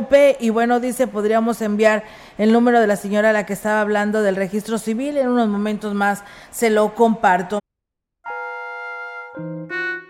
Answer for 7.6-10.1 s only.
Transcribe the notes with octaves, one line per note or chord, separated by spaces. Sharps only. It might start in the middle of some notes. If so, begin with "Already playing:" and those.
B4 F5 G#5 A#5
E3 D#4 C5
F4 F#4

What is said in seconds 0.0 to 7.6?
Y bueno, dice, podríamos enviar el número de la señora a la que estaba hablando del registro civil. En unos momentos más se lo comparto.